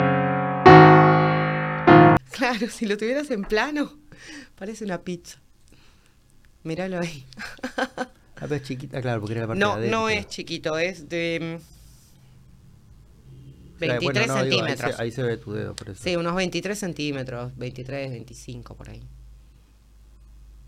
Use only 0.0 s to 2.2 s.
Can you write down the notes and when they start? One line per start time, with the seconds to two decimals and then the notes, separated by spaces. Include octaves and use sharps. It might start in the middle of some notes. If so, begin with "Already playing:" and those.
Already playing: F#2 C#3 C4
0.66 G#1 G#2 D#3 F#4
1.87 A#1 G#2 D#3 F4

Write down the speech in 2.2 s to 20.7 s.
Claro, si lo tuvieras en plano, parece una pizza. Míralo ahí. Ah, pero es chiquita, claro, porque era la parte No, de adentro. no es chiquito, es de mm, O sea, 23 bueno, no, digo, ahí se- centímetros. ahí, se, ve tu dedo, por eso. Sí, unos 23 centímetros, 23, 25 por ahí.